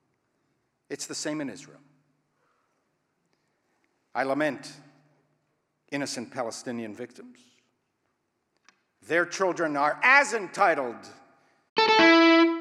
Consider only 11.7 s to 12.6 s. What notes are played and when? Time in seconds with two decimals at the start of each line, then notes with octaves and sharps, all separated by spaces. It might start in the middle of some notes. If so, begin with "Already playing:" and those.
11.78 A4
11.89 A4
11.99 E4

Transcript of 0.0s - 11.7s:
It's the same in Israel. I lament innocent Palestinian victims. Their children are as entitled